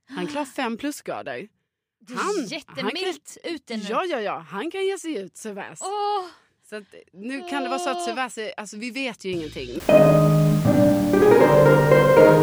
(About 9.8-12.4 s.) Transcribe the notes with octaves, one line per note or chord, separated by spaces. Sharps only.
D#3 G#3 D4 D#5
A#2 G3 D4
G4
G#4
A#4
D3 G3 D4 C5
A#4
C5
D#3 G#3 D#4 A#4